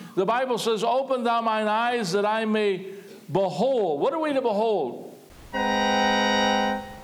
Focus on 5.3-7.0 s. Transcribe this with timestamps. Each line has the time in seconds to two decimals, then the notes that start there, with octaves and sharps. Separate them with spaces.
5.55 G#3 C4 B4 F#5 G5 A#5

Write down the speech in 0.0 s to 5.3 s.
The Bible says, Open thou mine eyes that I may behold. What are we to behold?